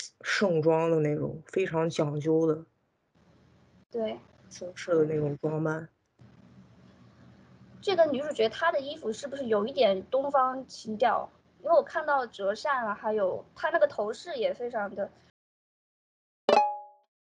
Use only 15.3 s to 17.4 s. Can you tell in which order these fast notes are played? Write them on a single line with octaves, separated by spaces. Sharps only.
D5 E5 G#5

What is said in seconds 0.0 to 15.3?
盛装的那种，非常讲究的，对，绅士的那种装扮。这个女主角她的衣服是不是有一点东方情调？因为我看到折扇啊，还有她那个头饰也非常的，